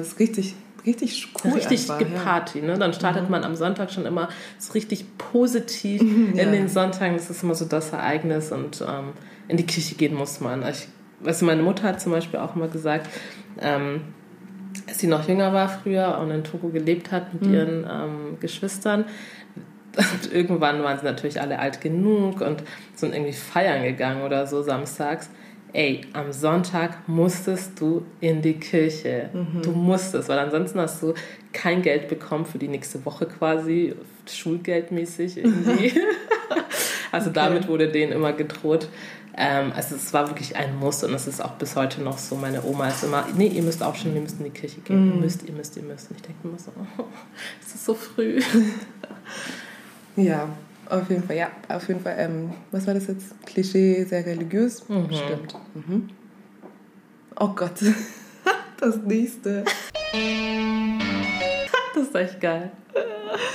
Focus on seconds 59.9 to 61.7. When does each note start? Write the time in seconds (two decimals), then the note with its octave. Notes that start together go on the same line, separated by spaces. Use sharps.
59.95 D#5
60.13 A3
61.00 G2
61.23 F#5
61.40 C#5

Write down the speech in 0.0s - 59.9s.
Es ist richtig, richtig cool. Richtig einfach, Party, ne? Dann startet mhm. man am Sonntag schon immer so richtig positiv ja. in den Sonntagen. Das ist immer so das Ereignis und ähm, in die Kirche gehen muss man. Ich, du, meine Mutter hat zum Beispiel auch immer gesagt, ähm, als sie noch jünger war früher und in Togo gelebt hat mit mhm. ihren ähm, Geschwistern, und irgendwann waren sie natürlich alle alt genug und sind irgendwie feiern gegangen oder so samstags. Ey, am Sonntag musstest du in die Kirche. Mhm. Du musstest, weil ansonsten hast du kein Geld bekommen für die nächste Woche quasi, schulgeldmäßig irgendwie. also okay. damit wurde denen immer gedroht. Ähm, also es war wirklich ein Muss und es ist auch bis heute noch so. Meine Oma ist immer, nee, ihr müsst aufstehen, ihr müsst in die Kirche gehen. Mhm. Ihr müsst, ihr müsst, ihr müsst. Und ich denke immer so, oh, es ist so früh. Ja, auf jeden Fall, ja, auf jeden Fall. Ähm, was war das jetzt? Klischee, sehr religiös? Mhm. Stimmt. Mhm. Oh Gott, das nächste.